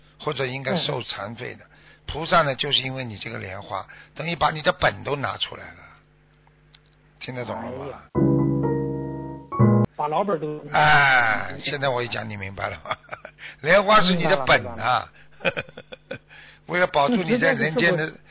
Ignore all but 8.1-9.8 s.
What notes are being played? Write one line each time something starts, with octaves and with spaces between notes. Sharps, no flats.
C#2 C#3 E3 G3 B4 B5
B4 B5
A#4 A#5
C#6
A#2 G#3 B4 B5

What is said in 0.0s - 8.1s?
或者应该受残废的，菩萨呢，就是因为你这个莲花，等于把你的本都拿出来了，听得懂了吗哎？